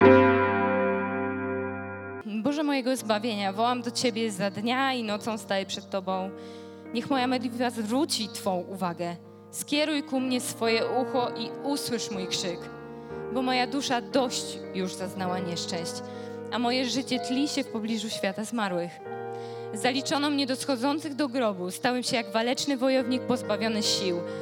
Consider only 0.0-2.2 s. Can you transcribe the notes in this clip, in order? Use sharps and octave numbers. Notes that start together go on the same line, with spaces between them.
G2 G3 C4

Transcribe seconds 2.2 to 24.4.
Boże mojego zbawienia, wołam do Ciebie za dnia i nocą staję przed Tobą. Niech moja modlitwa zwróci Twą uwagę. Skieruj ku mnie swoje ucho i usłysz mój krzyk, bo moja dusza dość już zaznała nieszczęść a moje życie tli się w pobliżu świata zmarłych. Zaliczono mnie do schodzących do grobu, stałem się jak waleczny wojownik pozbawiony sił.